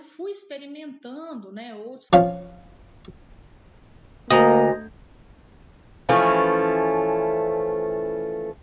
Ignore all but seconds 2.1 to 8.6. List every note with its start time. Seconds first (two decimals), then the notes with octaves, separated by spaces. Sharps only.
2.13 F3 C#4 F5
4.30 D2 A#3 D#5 A#5
6.09 E3 F3 A3 C#4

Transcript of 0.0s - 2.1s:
fui experimentando né, outros